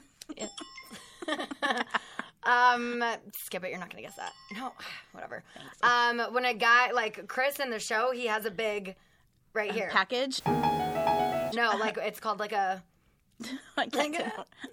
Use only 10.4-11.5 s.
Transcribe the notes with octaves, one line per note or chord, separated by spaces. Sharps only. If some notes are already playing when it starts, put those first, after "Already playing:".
E2 D#3 A#3 G#5
G#5
F#5
E5
G#5
F#5
E5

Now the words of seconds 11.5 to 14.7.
No, like it's called like a I can't.